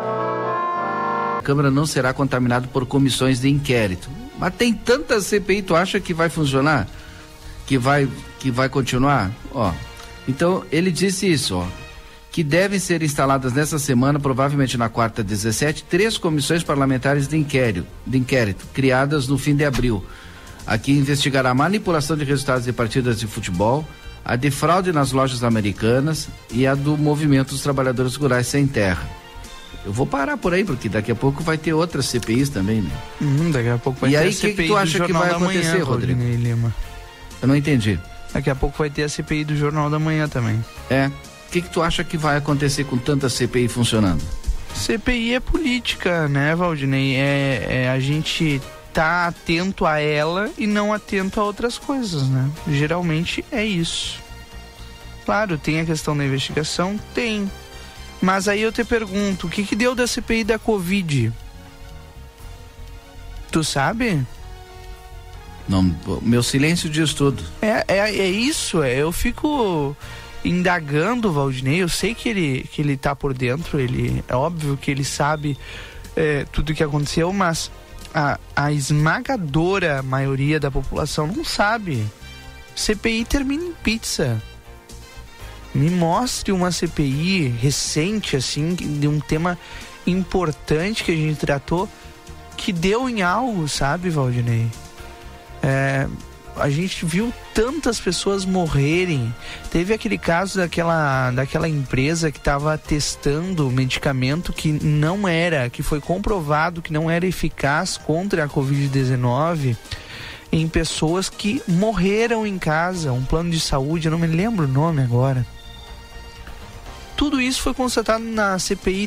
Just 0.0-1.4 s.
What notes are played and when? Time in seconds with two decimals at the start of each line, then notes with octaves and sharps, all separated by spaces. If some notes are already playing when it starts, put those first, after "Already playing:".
Already playing: B2 F#3 A3
0.17 E4
0.43 F4
0.72 G#2 D#3 G3 A#3